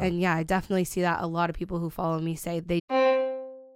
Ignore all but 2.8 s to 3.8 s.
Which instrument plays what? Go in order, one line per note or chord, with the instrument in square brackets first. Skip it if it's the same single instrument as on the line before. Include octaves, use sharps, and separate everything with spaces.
[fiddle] C4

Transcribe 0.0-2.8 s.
And yeah, I definitely see that a lot of people who follow me say they